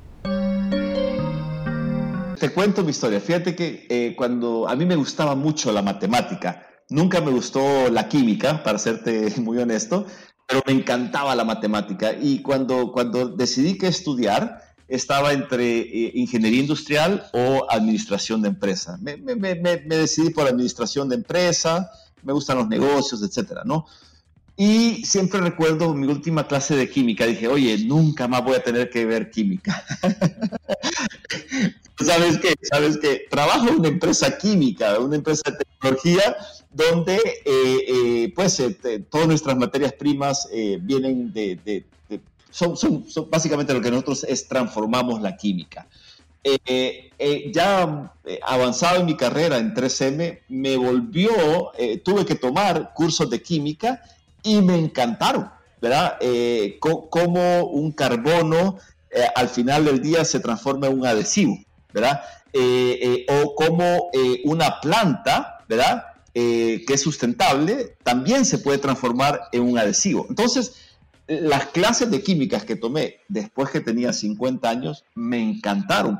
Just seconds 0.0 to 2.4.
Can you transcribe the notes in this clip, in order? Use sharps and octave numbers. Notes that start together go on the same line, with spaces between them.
G3 C#5
A#3 D4 C#5
C5
D#3
G3 A#3
F#3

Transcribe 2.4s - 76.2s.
Te cuento mi historia. Fíjate que eh, cuando a mí me gustaba mucho la matemática, nunca me gustó la química, para serte muy honesto, pero me encantaba la matemática. Y cuando, cuando decidí que estudiar, estaba entre eh, ingeniería industrial o administración de empresa. Me, me, me, me, decidí por administración de empresa, me gustan los negocios, etcétera, ¿no? Y siempre recuerdo mi última clase de química, dije, oye, nunca más voy a tener que ver química. ¿Sabes qué? ¿Sabes qué? Trabajo en una empresa química, una empresa de tecnología, donde eh, eh, pues todas nuestras materias primas vienen de son, básicamente lo que nosotros es transformamos la química. Eh, eh, ya eh, avanzado en mi carrera en 3M, me volvió, tuve que tomar cursos de química y me encantaron, ¿verdad? cómo un carbono al final del día se transforma en un adhesivo, ¿verdad? o cómo una planta, ¿verdad? que es sustentable, también se puede transformar en un adhesivo. Entonces, las clases de químicas que tomé después que tenía 50 años me encantaron.